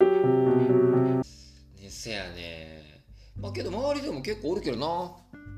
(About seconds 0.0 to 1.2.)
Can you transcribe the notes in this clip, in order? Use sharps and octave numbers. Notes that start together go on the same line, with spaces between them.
F#3 G4
C3
B2
F#3
C3